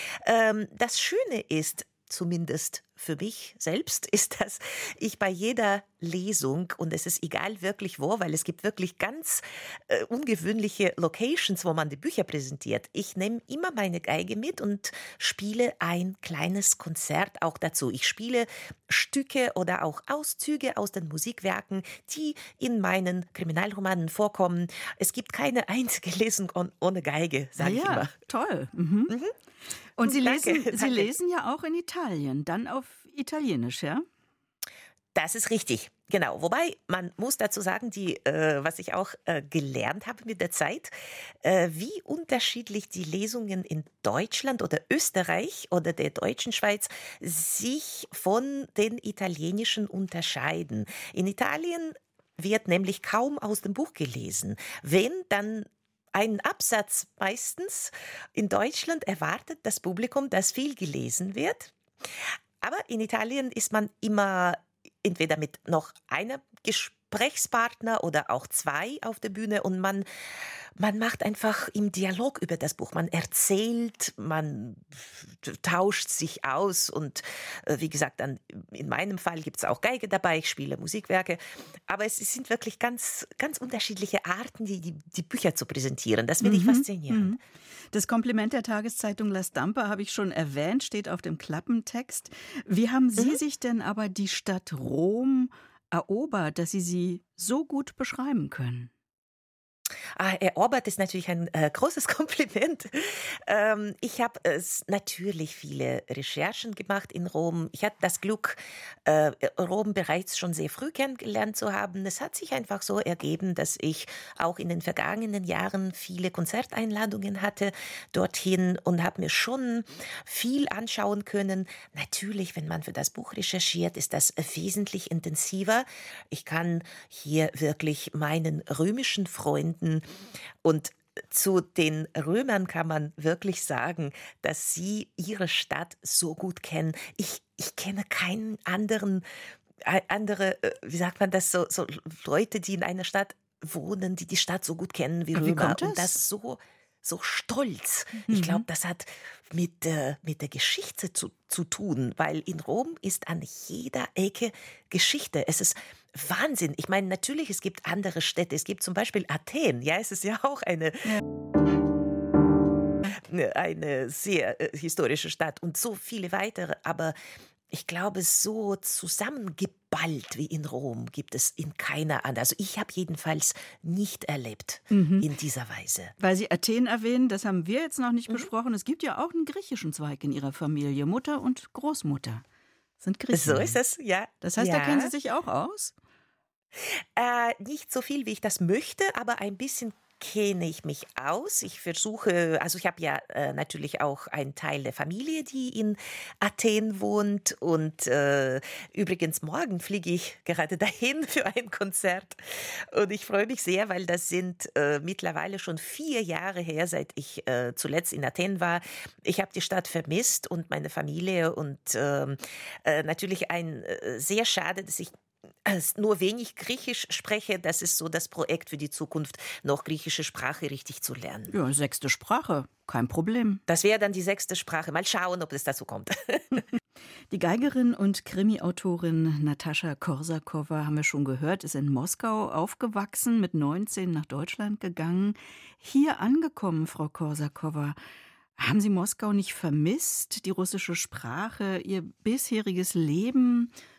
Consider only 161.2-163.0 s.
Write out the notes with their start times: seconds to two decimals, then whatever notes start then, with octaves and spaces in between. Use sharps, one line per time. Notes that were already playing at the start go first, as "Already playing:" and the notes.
Already playing: F2 D3 A3
161.54 D#2 D3 G3 D4
162.34 D#2 D3 G3 D4